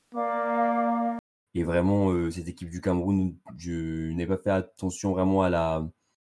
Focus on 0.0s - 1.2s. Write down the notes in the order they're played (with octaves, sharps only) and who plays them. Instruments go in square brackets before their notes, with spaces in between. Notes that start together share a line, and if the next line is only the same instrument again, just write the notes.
[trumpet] A#3 [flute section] D5 F5 D6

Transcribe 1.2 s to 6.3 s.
Et vraiment, euh, cette équipe du Cameroun, je n'ai pas fait attention vraiment à la,